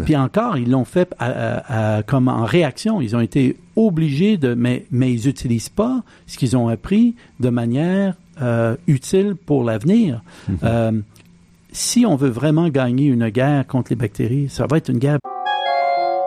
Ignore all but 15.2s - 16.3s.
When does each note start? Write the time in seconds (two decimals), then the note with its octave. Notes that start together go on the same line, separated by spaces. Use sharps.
15.24 C4 F#4 G4
15.46 C#5 G#5
15.66 D#5 F5 C#6
15.82 C#5 F#5 C6
15.96 F3 F#5